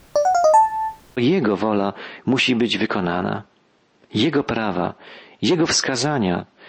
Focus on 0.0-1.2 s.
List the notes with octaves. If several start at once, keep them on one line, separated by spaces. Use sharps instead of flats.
D5
F#5
F5
D#5
A5